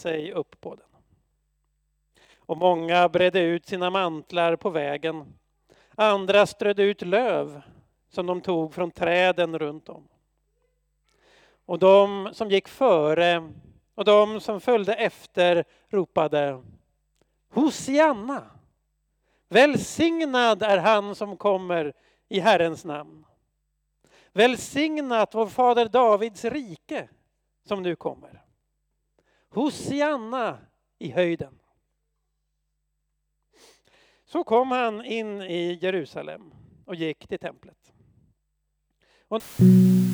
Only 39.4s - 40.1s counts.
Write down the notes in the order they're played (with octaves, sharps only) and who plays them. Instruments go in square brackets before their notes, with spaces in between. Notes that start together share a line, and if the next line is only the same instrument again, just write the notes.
[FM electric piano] B2 F#3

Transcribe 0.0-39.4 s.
sig upp på den. Och många bredde ut sina mantlar på vägen. Andra strödde ut löv som de tog från träden runt om. Och de som gick före och de som följde efter ropade Hosianna! Välsignad är han som kommer i Herrens namn. Välsignat vår fader Davids rike som nu kommer. Hosianna i höjden. Så kom han in i Jerusalem och gick till templet. Och